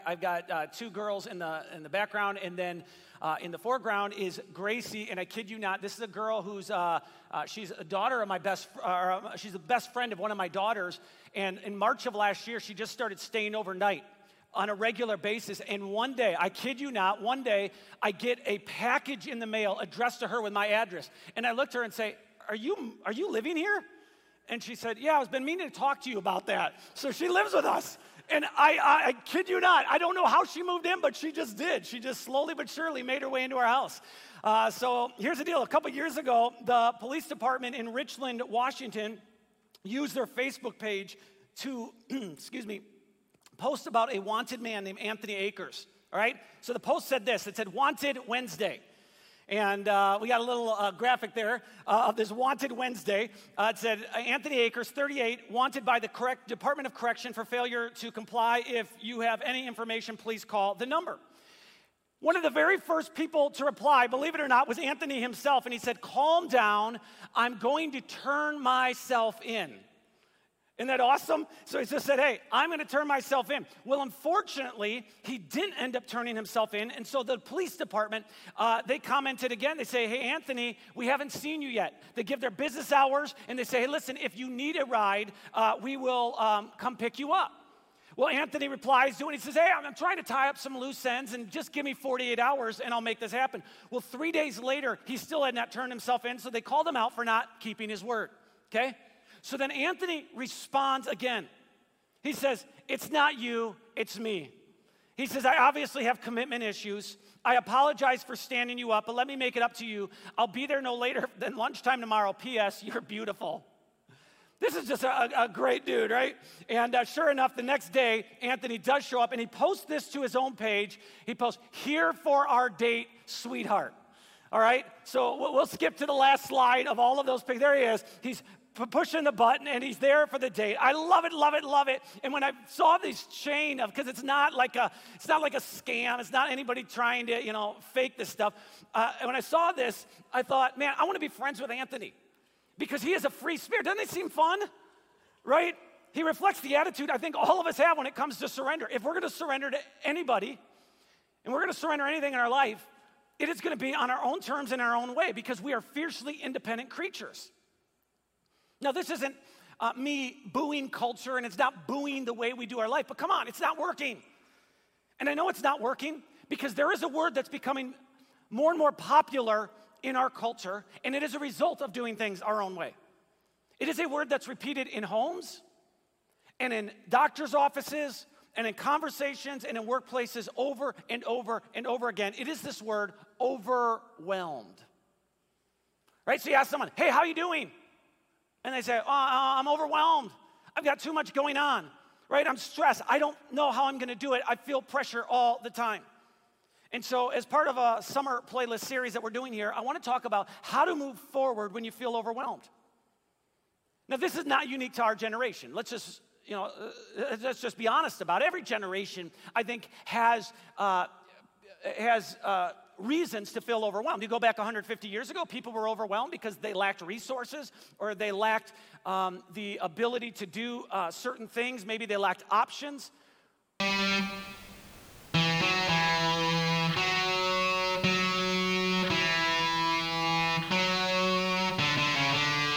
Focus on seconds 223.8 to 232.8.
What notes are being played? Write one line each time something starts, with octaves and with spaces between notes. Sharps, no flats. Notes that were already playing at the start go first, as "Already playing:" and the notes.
Already playing: G3
E3
F#3
E3
F#3
F#3
E3
F#3
D3
D3
C#3
D3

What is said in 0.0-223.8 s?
I've got uh, two girls in the, in the background. And then uh, in the foreground is Gracie. And I kid you not, this is a girl who's, uh, uh, she's a daughter of my best, she's the best friend of one of my daughters. And in March of last year, she just started staying overnight on a regular basis. And one day, I kid you not, one day I get a package in the mail addressed to her with my address. And I looked at her and say, Are you, are you living here? And she said, Yeah, I've been meaning to talk to you about that. So she lives with us. And I, I, I, kid you not, I don't know how she moved in, but she just did. She just slowly but surely made her way into our house. Uh, so here's the deal a couple years ago, the police department in Richland, Washington, used their Facebook page to, excuse me, post about a wanted man named Anthony Akers. All right? So the post said this it said, Wanted Wednesday. And uh, we got a little uh, graphic there uh, of this Wanted Wednesday. Uh, it said, Anthony Akers, 38, wanted by the correct Department of Correction for failure to comply. If you have any information, please call the number. One of the very first people to reply, believe it or not, was Anthony himself. And he said, Calm down. I'm going to turn myself in. Isn't that awesome? So he just said, Hey, I'm going to turn myself in. Well, unfortunately, he didn't end up turning himself in. And so the police department, uh, they commented again. They say, Hey, Anthony, we haven't seen you yet. They give their business hours and they say, Hey, listen, if you need a ride, uh, we will um, come pick you up. Well, Anthony replies to it. He says, Hey, I'm trying to tie up some loose ends and just give me 48 hours and I'll make this happen. Well, three days later, he still had not turned himself in. So they called him out for not keeping his word. Okay? So then Anthony responds again. He says, It's not you, it's me. He says, I obviously have commitment issues. I apologize for standing you up, but let me make it up to you. I'll be there no later than lunchtime tomorrow. P.S., you're beautiful. This is just a, a great dude, right? And uh, sure enough, the next day, Anthony does show up and he posts this to his own page. He posts, Here for our date, sweetheart. All right? So we'll skip to the last slide of all of those pictures. There he is. He's pushing the button and he's there for the date. I love it, love it, love it. And when I saw this chain of, because it's not like a, it's not like a scam. It's not anybody trying to, you know, fake this stuff. Uh, when I saw this, I thought, man, I want to be friends with Anthony because he is a free spirit. Doesn't it seem fun? Right? He reflects the attitude I think all of us have when it comes to surrender. If we're going to surrender to anybody and we're going to surrender anything in our life, it is going to be on our own terms in our own way because we are fiercely independent creatures. Now, this isn't uh, me booing culture and it's not booing the way we do our life, but come on, it's not working. And I know it's not working because there is a word that's becoming more and more popular in our culture, and it is a result of doing things our own way. It is a word that's repeated in homes and in doctor's offices and in conversations and in workplaces over and over and over again. It is this word overwhelmed. Right? So you ask someone, hey, how are you doing? And they say, oh, I'm overwhelmed. I've got too much going on, right? I'm stressed. I don't know how I'm going to do it. I feel pressure all the time. And so, as part of a summer playlist series that we're doing here, I want to talk about how to move forward when you feel overwhelmed. Now, this is not unique to our generation. Let's just, you know, uh, let's just be honest about it. Every generation, I think, has uh, has reasons to feel overwhelmed. You go back 150 years ago, people were overwhelmed because they lacked resources or they lacked um, the ability to do uh, certain things. Maybe they lacked options.